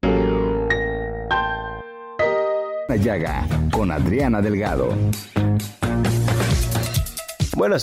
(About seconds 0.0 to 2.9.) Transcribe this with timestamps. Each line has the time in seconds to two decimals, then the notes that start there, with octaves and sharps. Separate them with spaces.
0.03 A1 F#3 A#3 C#4 G4 A4
0.70 A#6
1.31 G5 A5 C6 G6
2.19 G4 A#4 D#5 B6